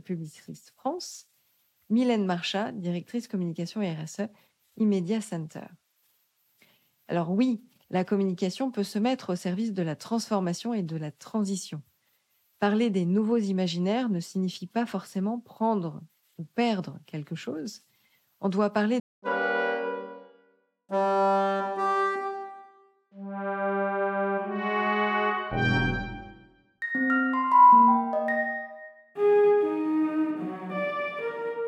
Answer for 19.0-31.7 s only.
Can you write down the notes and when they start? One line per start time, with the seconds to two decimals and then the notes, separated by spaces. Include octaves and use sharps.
19.24 G3 A#3 C#4 B4
20.91 G3
21.77 G4
23.14 G3
24.40 G#3 F#4
25.52 E1 G2 F#3 G5
26.82 A#6
26.95 C4
27.10 F6
27.33 C6
27.52 B5
27.72 A#3
27.88 G5
28.13 D#5
28.28 A#6
29.18 G#4
29.61 D#4
30.38 F#3
30.73 D5
31.22 A#4